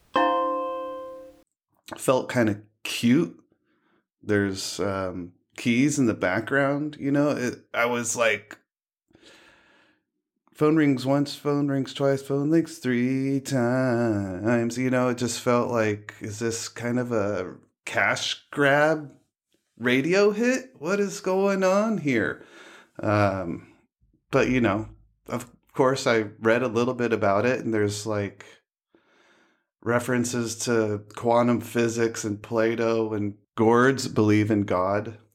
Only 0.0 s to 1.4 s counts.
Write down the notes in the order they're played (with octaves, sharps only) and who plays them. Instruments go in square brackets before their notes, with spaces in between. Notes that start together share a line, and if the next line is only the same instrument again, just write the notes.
[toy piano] D4 E4 F5 [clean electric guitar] C5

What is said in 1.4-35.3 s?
felt kind of cute. There's um, keys in the background, you know. It, I was like, phone rings once, phone rings twice, phone rings three times. You know, it just felt like, is this kind of a cash grab radio hit? What is going on here? Um, but you know, of course, I read a little bit about it, and there's like references to quantum physics and Plato, and Gord's believe in God.